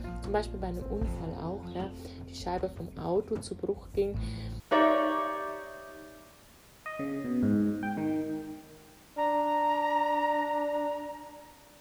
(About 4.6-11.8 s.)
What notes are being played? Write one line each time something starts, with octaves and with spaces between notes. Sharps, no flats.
D#4 G4 C#5 D5 E5
D#5
C#3
B2
G#2
G5
D#3
D4 A#5